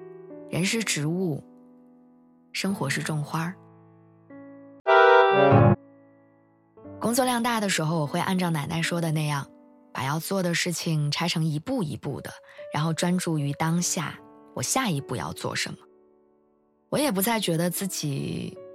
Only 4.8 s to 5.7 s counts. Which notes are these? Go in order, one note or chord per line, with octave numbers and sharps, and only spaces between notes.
G4 A#4 B4 E5
C#3 G3
G1 A#2 C#4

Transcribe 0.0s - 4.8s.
人是植物，生活是种花儿。